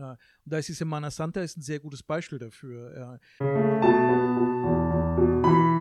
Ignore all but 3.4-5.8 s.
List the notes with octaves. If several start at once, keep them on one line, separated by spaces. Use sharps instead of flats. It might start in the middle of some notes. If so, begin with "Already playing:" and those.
Already playing: C#3
A3
B2 A5
B3
B2
E2
E2
B2
E3 B5